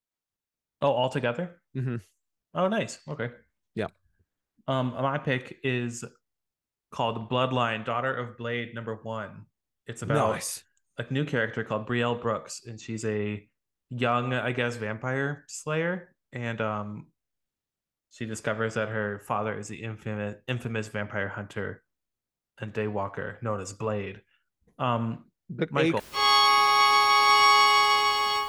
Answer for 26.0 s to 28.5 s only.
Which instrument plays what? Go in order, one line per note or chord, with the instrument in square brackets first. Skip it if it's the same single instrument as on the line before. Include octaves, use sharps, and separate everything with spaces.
[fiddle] G#4 C#6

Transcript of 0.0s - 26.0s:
Oh, all together? Mm-hmm. Oh, nice. Okay. Yeah. Um, my pick is called Bloodline, Daughter of Blade, number one. It's about nice. a new character called Brielle Brooks, and she's a young, I guess, vampire slayer. And um, she discovers that her father is the infamous, infamous vampire hunter and daywalker known as Blade. Um, The, Michael.